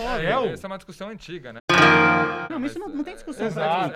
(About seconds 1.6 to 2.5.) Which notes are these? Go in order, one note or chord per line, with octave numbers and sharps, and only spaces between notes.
F#2 D#3 F3 A#3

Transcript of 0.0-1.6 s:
É Essa é uma discussão antiga, né?